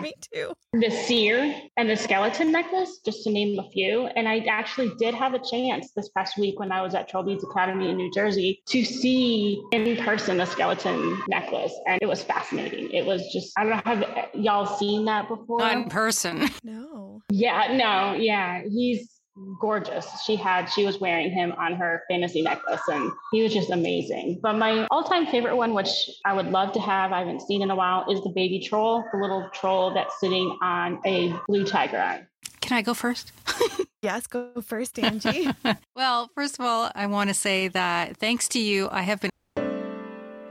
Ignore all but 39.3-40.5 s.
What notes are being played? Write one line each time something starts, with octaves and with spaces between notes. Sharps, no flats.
G3 A3 C4 D4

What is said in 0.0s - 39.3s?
Me too. the seer and the skeleton necklace, just to name a few. And I actually did have a chance this past week when I was at Troll Beads Academy in New Jersey to see in person a skeleton necklace. And it was fascinating. It was just, I don't know, have y'all seen that before? Not in person. No. yeah, no, yeah. He's gorgeous. She had, she was wearing him on her fantasy necklace and he was just amazing. But my all time favorite one, which I would love to have, I haven't seen in a while, is the baby troll, the little troll that's sitting on a blue tiger eye. Can I go first? Yes, go first, Angie. Well, first of all, I want to say that thanks to you, I have been